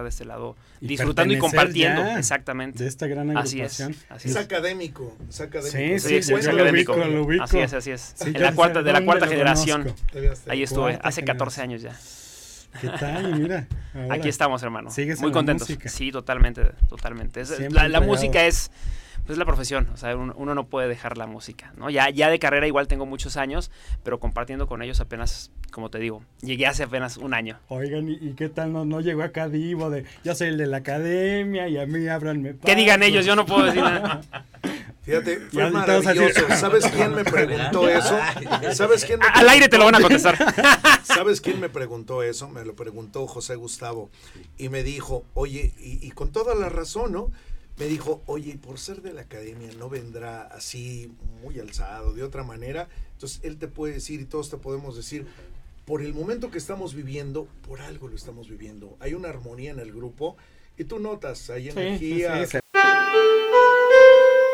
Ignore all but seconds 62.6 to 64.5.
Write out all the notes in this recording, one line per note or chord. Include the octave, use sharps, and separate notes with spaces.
G4
A4
B4
C5